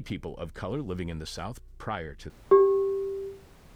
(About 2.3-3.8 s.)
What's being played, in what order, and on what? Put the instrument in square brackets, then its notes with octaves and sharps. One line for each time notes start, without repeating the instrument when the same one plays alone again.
[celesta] G4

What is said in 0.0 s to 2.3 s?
people of color living in the South prior to